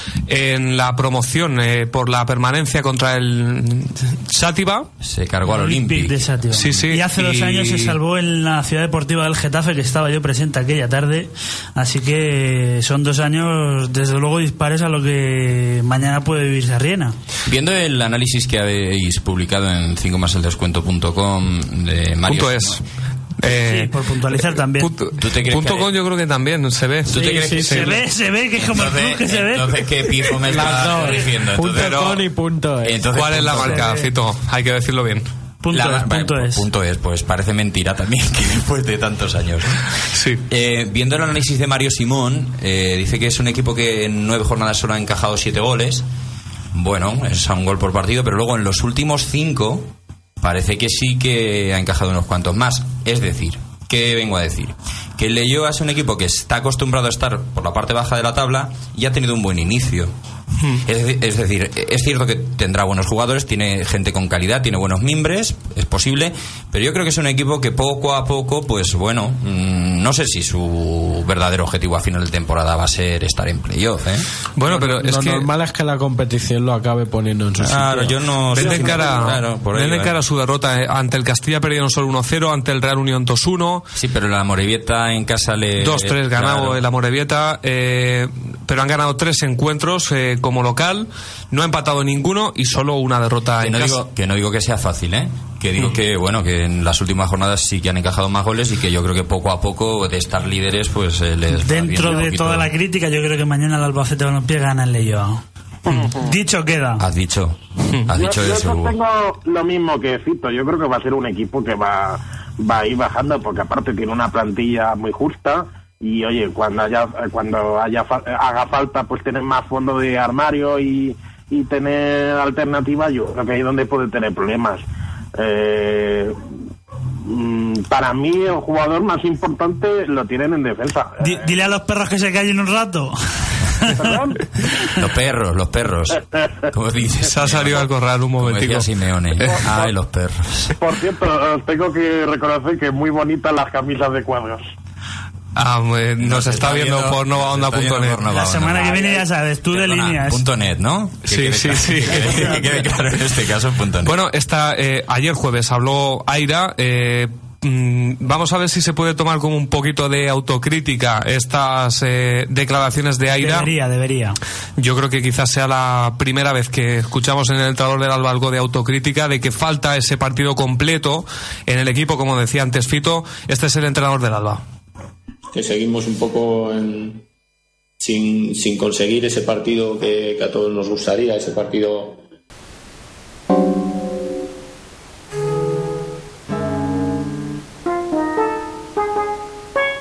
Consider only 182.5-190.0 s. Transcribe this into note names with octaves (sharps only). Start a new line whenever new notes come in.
F#3 G3 C#4 D4 F#4 C5
D3 E3 G#4
F#2 D3 G#3 E5
F4
D#4
A4
G#4
G#4
C#5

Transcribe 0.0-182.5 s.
en la promoción eh, por la permanencia contra el Sátiva. Se cargó al Olympic de Sátiva. Sí, sí. Y hace dos años se salvó en la ciudad deportiva del Getafe, que estaba yo presente aquella tarde. Así que son dos años, desde luego, dispares a lo que mañana puede vivir Sarriena. Viendo el análisis que habéis publicado en 5 más el descuento.com de Mario Punto es. Eh, Sí, por puntualizar también. punto, ¿Tú te crees punto que- com yo creo que también se ve. ¿Tú te crees que se ve, se ve que es como el club que se ve. entonces ¿qué pifo me está dos. corrigiendo? Punto Entonces, com y punto es. entonces, ¿Cuál es la marca, Cito? Hay que decirlo bien. Punto La- es, vale, punto es. punto es, pues parece mentira también que después de tantos años. Sí. Eh, viendo el análisis de Mario Simón, eh, dice que es un equipo que en nueve jornadas solo ha encajado siete goles. Bueno, es a un gol por partido, pero luego en los últimos cinco parece que sí que ha encajado unos cuantos más. Es decir, ¿qué vengo a decir? Que el Leyoa es un equipo que está acostumbrado a estar por la parte baja de la tabla y ha tenido un buen inicio. Es, de- es decir, es cierto que tendrá buenos jugadores, tiene gente con calidad, tiene buenos mimbres, es posible, pero yo creo que es un equipo que poco a poco, pues bueno, mm, no sé si su verdadero objetivo a final de temporada va a ser estar en playoff, ¿eh? Bueno, pero es lo que normal es que la competición lo acabe poniendo en su Claro, sitio. yo no... Ven sí, de sí, cara, claro, cara su derrota. eh. Ante el Castilla perdieron solo 1-0, ante el Real Unión 2-1. Sí, pero la Morevieta en casa le... 2-3 ganado claro. el Amorebieta, eh, pero han ganado tres encuentros eh, como local, no ha empatado ninguno y solo una derrota Que en no, casa. digo, que no digo que sea fácil, ¿eh? Que digo Mm. que, bueno, que en las últimas jornadas sí que han encajado más goles y que yo creo que poco a poco de estar líderes, pues eh, les Dentro de poquito- toda la crítica, yo creo que mañana el Albacete Balompié gana el Leyoa. Dicho queda. Has dicho, has Yo, dicho yo eso. Tengo lo mismo que Cito. Yo creo que va a ser un equipo que va, va a ir bajando porque aparte tiene una plantilla muy justa y oye, cuando haya cuando haya fa- haga falta pues tener más fondo de armario y, y tener alternativa, yo creo que ahí es donde puede tener problemas. Eh, mm, para mí el jugador más importante lo tienen en defensa. Di- dile a los perros que se callen un rato. Los perros, los perros. Como dices. Se ha salido al corral un momentico. Simeone. Ay, los perros. Por cierto, os tengo que reconocer que muy bonitas las camisas de cuadros. Ah, eh, nos, está, viendo, por novaonda.net. La semana que viene ya sabes, tú de líneas. Punto .net, ¿no? Sí, sí, claro- sí. Que quede claro en este caso punto .net. Bueno, esta, eh, ayer jueves habló Aira. eh, mm, vamos a ver si se puede tomar como un poquito de autocrítica estas eh, declaraciones de Aira. Debería, debería. Yo creo que quizás sea la primera vez que escuchamos en el entrador del Alba algo de autocrítica, de que falta ese partido completo en el equipo, como decía antes Fito. Este es el entrenador del Alba. Que seguimos un poco en- sin, sin conseguir ese partido que, a todos nos gustaría, ese partido